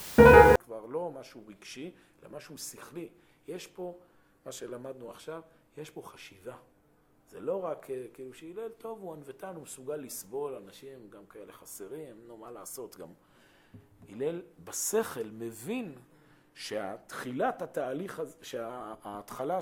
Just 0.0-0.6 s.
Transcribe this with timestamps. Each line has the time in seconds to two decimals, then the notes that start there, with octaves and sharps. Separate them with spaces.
0.18 D2 A#4
0.25 B4
0.33 G#4 A#4